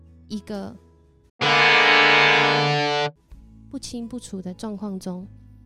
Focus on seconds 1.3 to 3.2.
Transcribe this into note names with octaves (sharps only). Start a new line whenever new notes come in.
D3 G#3 A#3 B3